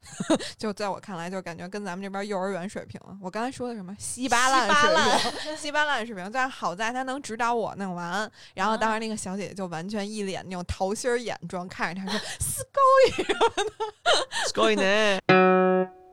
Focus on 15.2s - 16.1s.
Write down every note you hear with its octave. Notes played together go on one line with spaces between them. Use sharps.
F#3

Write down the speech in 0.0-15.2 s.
就在我看来就感觉跟咱们这边幼儿园水平，我刚才说的什么稀巴烂稀巴烂水平，稀巴烂水平，但是好在她能指导我弄完，然后当时那个小姐姐就完全一脸那种桃心儿眼妆看着她说 s c すごい ね。